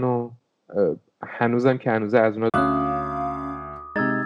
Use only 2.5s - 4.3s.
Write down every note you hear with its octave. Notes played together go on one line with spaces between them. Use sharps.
D2 C#4 E5 F5 D6 D#6 F#6
C3 G#3 D#4 E6 G#6 A6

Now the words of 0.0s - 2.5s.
و هنوزم که هنوزه از اونا